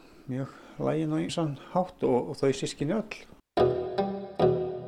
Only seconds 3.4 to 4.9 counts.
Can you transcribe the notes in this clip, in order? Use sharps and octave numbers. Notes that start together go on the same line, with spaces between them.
E2 B2 E3
G3
E2 B2